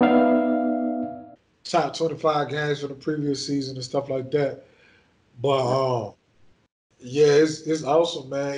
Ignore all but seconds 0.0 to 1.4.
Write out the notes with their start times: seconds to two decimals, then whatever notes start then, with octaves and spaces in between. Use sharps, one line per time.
0.01 B3 D#4 D5 E5 F5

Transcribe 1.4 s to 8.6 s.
top twenty five games from the previous season and stuff like that. But um, yeah, it's it's awesome, man.